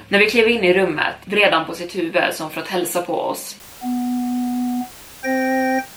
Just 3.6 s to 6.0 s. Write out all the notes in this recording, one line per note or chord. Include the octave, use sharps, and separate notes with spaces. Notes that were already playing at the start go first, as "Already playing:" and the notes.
B3
C4 C5 G5 A#6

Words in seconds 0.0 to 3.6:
När vi klev in i rummet vred han på sitt huvud som för att hälsa på oss.